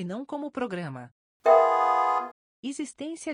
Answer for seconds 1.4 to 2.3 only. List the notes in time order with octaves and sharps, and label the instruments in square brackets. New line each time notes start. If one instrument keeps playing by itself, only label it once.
[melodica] B3 F4 G#4 [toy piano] A#4 E5 G5